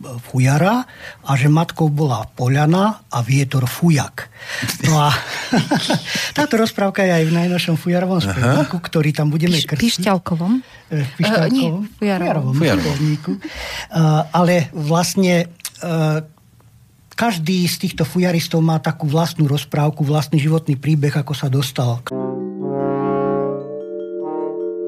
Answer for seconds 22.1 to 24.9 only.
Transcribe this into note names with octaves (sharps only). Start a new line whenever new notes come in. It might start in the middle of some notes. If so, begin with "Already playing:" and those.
Already playing: C3 G3 D#4
F#4
G3
C#3 F#4
D#4
G3
D#4
D5
A4
F4
F4
D#3 F4
A4
F4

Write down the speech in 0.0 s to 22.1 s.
fujara a že matkou bola Poľana a vietor fujak. No a táto rozprávka je aj v najnovšom fujarovom spevníku, ktorý tam budeme krstiť. Pišťalkovom? Pišťalkovom. Uh, nie, fujarovom. fujarovom, fujarovom. Uh, ale vlastne uh, každý z týchto fujaristov má takú vlastnú rozprávku, vlastný životný príbeh, ako sa dostal k